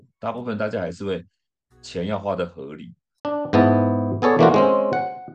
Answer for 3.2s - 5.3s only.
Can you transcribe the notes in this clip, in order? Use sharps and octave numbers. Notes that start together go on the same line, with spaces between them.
D4
G#2 B3 E4 A5
B3 G#4 A4 C#5 D5
E3 A3 A#3 D4 F4 F#4
G#3 C4 C#4
F#5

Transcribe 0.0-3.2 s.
大部分大家还是会钱要花得合理，